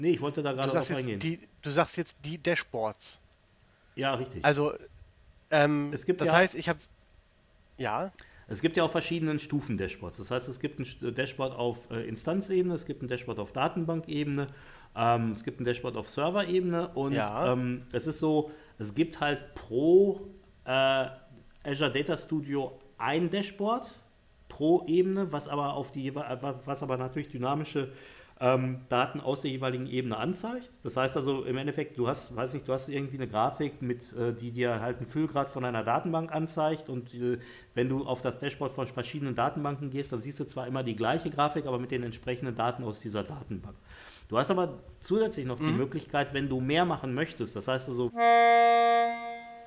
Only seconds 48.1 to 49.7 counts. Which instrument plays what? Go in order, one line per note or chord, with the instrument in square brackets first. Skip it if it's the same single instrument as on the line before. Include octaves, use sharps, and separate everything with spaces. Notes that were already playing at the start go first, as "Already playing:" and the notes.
[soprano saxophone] A#3